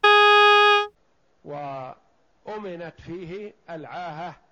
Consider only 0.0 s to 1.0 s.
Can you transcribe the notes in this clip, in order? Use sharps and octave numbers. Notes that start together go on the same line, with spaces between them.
G#4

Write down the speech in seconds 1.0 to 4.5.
وأمنت فيه العاهة